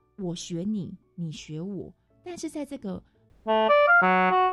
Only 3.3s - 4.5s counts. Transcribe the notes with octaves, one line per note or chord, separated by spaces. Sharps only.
A3
D5
F5
F#3
F#4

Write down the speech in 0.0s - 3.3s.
我学你，你学我，但是在这个。